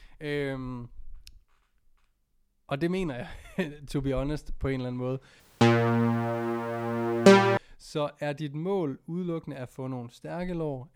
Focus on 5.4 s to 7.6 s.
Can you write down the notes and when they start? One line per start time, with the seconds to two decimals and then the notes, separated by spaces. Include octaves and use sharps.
5.61 A#2
7.26 G3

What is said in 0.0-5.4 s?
Øhm, og det mener jeg, to be honest, på en eller anden måde.